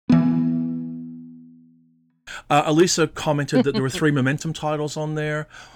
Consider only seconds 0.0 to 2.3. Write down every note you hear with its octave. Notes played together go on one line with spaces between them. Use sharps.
E3 B3